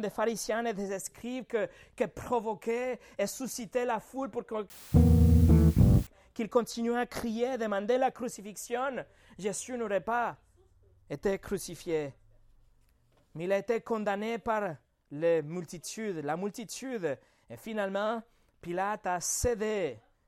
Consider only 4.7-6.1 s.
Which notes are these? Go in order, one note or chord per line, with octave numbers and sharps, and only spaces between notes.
D1 E2 A#3 B3
D#2 E3 A3
F1 A#1 G2